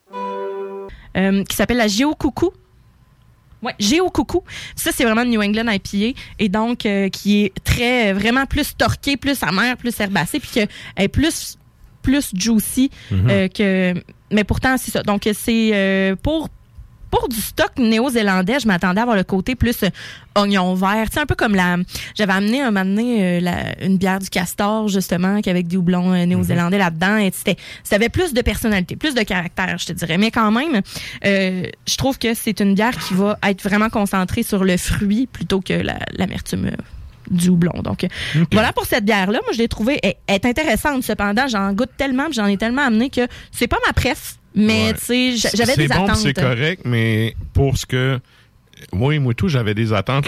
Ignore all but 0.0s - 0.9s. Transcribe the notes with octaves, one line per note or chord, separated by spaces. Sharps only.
G3 B4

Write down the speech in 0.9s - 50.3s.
qui s'appelle la Géo Coucou. Ouais, Géo Coucou. Ça, c'est vraiment New England IPA et donc euh, qui est très, euh, vraiment plus torqué, plus amer, plus herbacé, puis que est plus, plus juicy Mhm. euh, que. Mais pourtant, c'est ça. Donc, c'est euh, pour. Pour du stock néo-zélandais, je m'attendais à avoir le côté plus euh, oignon vert. Sais, un peu comme la... J'avais amené un moment donné euh, la- une bière du Castor, justement, qui avec des houblons euh, néo-zélandais là-dedans. Et c'était, ça avait plus de personnalité, plus de caractère, je te dirais. Mais quand même, euh, je trouve que c'est une bière qui va être vraiment concentrée sur le fruit plutôt que la- l'amertume. du houblon. Donc, voilà pour cette bière-là. Moi, je l'ai trouvée elle- elle est intéressante. Cependant, j'en goûte tellement, j'en ai tellement amené que c'est pas ma préf, Mais, Ouais. tu sais, j'avais des C'est bon, attentes. c'est correct, mais pour ce que. Oui, moi tout, j'avais des attentes.